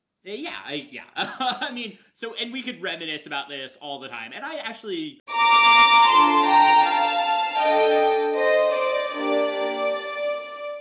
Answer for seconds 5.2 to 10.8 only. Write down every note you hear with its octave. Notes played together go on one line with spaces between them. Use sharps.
A#5 D6
D4 F4 A4 A5 C6
G5 A#5
F5 A5
D4 A4 D#5 G5
C5 D#5
D5
A#3 D4 G4 D5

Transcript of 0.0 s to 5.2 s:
yeah, I, yeah. I mean, so and we could reminisce about this all the time, and I actually